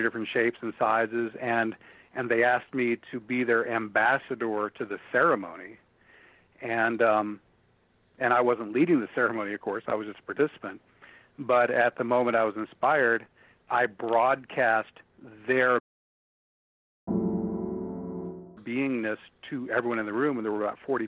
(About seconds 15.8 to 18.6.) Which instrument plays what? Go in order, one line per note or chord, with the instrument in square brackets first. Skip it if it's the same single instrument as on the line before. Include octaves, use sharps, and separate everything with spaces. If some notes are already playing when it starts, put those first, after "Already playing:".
[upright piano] B1 F2 A2 F#3 G3 A3